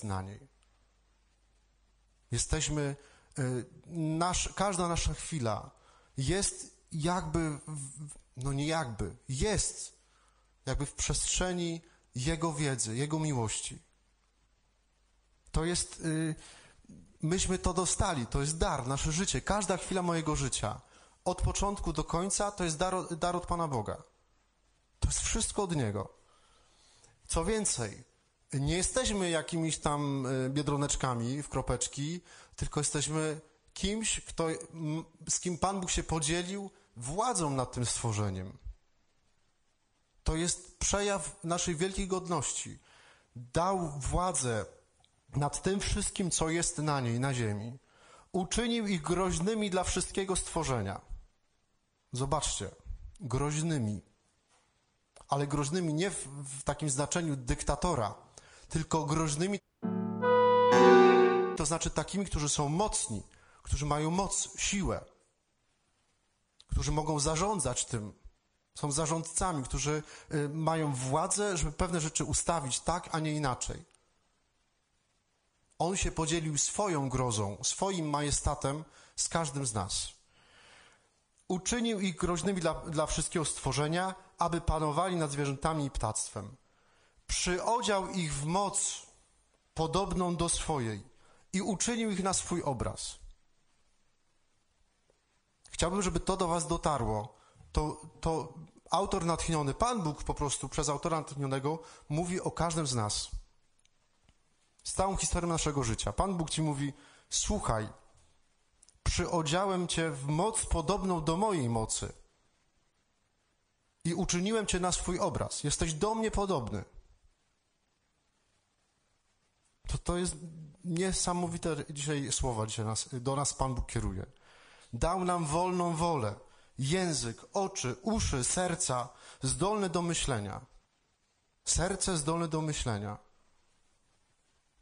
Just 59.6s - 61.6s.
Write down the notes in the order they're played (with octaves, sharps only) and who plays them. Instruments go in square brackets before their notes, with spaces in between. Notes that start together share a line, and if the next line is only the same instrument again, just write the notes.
[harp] A2 F#3 A3
[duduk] B4 [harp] F5 D#6
[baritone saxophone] B2 [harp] F#3 B3 C4 [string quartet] F#4 G4 A#4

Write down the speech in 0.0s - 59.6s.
na niej. Jesteśmy, y, nasz, każda nasza chwila jest jakby, no nie jakby, jest jakby w przestrzeni Jego wiedzy, Jego miłości. To jest, y, myśmy to dostali, to jest dar, nasze życie, każda chwila mojego życia, od początku do końca, to jest dar, dar od Pana Boga. To jest wszystko od Niego. Co więcej, nie jesteśmy jakimiś tam e, biedroneczkami w kropeczki, tylko jesteśmy kimś, kto, z kim Pan Bóg się podzielił władzą nad tym stworzeniem. To jest przejaw naszej wielkiej godności. Dał władzę nad tym wszystkim, co jest na niej, na ziemi. Uczynił ich groźnymi dla wszystkiego stworzenia. Zobaczcie, groźnymi. Ale groźnymi nie w, w takim znaczeniu dyktatora, tylko groźnymi,